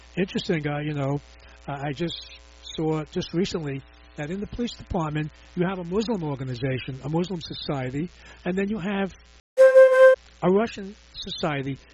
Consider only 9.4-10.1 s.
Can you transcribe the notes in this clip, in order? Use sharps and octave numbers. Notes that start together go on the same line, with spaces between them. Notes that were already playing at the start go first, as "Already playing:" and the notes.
C5
C5
C5